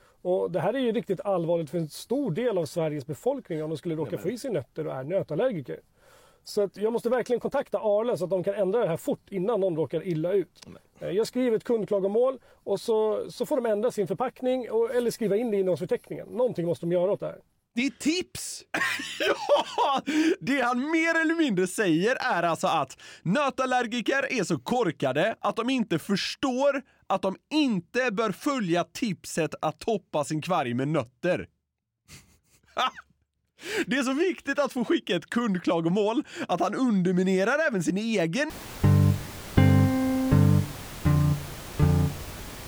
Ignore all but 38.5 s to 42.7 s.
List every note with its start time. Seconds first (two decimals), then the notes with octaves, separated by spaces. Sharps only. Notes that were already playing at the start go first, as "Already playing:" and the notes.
38.84 G2 D3
39.57 G2 D3 C4
40.31 G2 D3
41.05 F2 D3
41.79 F2 D3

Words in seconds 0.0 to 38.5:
Och det här är ju riktigt allvarligt för en stor del av Sveriges befolkning om de skulle råka få i sig nötter och är nötallergiker. Så att jag måste verkligen kontakta Arla så att de kan ändra det här fort innan någon råkar illa ut. Eh, Jag skriver ett kundklagomål och så, så får de ändra sin förpackning och, eller skriva in det i innehållsförteckningen. Någonting måste de göra åt det här. Det är tips! ja! Det han mer eller mindre säger är alltså att nötallergiker är så korkade att de inte förstår att de inte bör följa tipset att toppa sin kvarg med nötter. Det är så viktigt att få skicka ett kundklagomål att han underminerar även sin egen